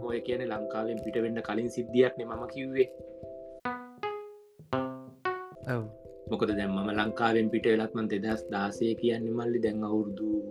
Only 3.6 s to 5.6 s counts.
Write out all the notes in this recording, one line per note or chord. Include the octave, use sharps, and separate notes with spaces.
B3
G#4
C3
F#4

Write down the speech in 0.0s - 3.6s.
ඔය කියන ලංකාවෙන් පිට වෙන්න කලින් සිද්ධියක්න මම කිව්වේ